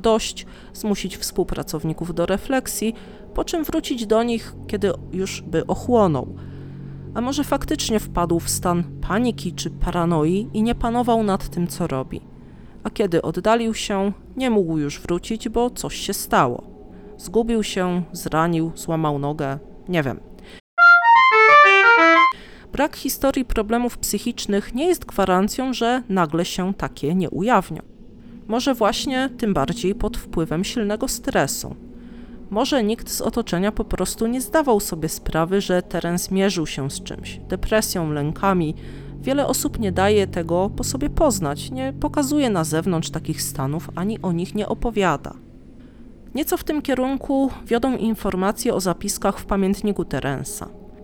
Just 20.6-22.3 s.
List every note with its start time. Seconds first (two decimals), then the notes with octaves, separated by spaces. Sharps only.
20.78 F5
21.03 A#5
21.15 C6
21.32 A4
21.48 D5
21.65 G4
21.83 A#4
21.97 E4
22.16 C6